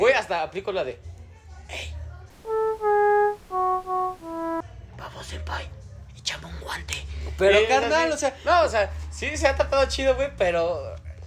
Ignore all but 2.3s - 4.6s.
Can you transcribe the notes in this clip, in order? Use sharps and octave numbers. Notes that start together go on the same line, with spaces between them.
A4
G#4
F#4
F#4
E4